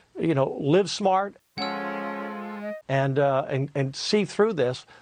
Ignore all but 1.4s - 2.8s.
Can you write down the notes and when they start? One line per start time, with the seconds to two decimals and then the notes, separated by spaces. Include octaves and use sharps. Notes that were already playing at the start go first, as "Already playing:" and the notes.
1.58 F3 G#3 C#4 F4 A4 F#5 E6
2.62 D#5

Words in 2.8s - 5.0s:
and, uh, and, and see through this,